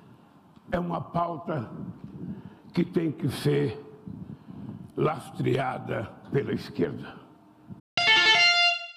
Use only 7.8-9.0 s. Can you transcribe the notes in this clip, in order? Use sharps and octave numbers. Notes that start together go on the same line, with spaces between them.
F5
A4
F4
A4
F5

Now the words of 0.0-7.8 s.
é uma pauta que tem que ser lastreada pela esquerda,